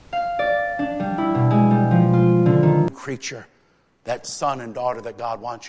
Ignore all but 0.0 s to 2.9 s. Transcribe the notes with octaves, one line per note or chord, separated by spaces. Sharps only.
F5
D5
D4
G3
E4
B2
G#3
G3
F3
F4
D3
D#3